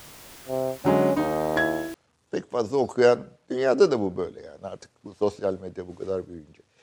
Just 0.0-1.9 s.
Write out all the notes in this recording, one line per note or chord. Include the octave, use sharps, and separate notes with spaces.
C3
D3 F#3 G#3 C#4
D#2 D#4
E4 G#6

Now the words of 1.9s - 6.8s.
pek fazla okuyan dünyada da bu böyle yani artık bu sosyal medya bu kadar büyüyünce.